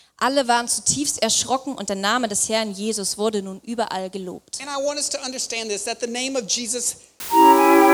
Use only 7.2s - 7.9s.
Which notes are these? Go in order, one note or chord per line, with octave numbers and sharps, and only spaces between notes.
C#4 E4 G4 A#5
G#5
G5